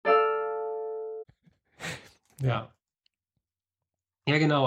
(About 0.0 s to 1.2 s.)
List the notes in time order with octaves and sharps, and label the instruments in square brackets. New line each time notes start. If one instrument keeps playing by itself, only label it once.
[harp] A4 D5 F5 E6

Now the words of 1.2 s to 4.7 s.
ja. Ja, genau.